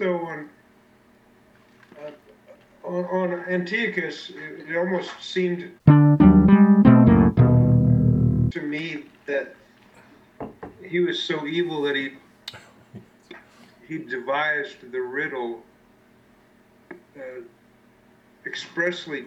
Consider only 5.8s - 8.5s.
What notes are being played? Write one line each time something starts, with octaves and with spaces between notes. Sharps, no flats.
D3 D4
D#2 F#3 G3 D4
G3 G#3
B2 A3 C4
C#2 F#2 A2 A#3
D#1 B2